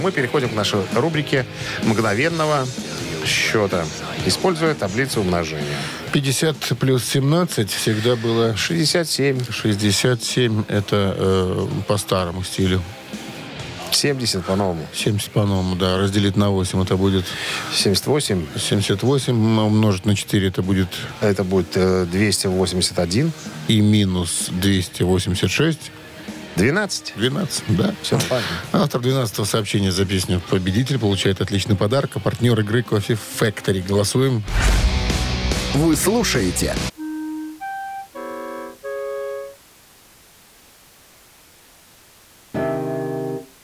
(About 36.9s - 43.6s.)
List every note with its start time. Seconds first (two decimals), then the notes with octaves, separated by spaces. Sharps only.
36.98 D#4
37.61 G5
38.16 B3 E4 G4 A4 C5 C#5
38.84 G#4 C#5
42.54 C3 D#3 D4 E5